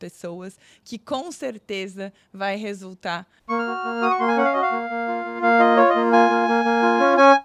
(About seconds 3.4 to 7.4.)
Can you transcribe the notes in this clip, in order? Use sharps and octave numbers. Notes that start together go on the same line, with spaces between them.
A#3 C#6
F6
F#4
A#3
F#4 D#6
C#6
A#3 C6
G#5
C#4 F#5
F5
F#4 D#5
F5
A#3
A#3
F4
A#3
A#3 F5
F4 D#5
F4 C#5
D#5
A#3
F4 G#5
A#3
A#3
A#3
F4
C#4
C#4 G#5